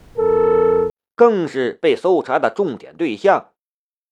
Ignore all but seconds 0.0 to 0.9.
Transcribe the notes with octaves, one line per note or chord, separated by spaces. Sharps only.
F2 A4 A#4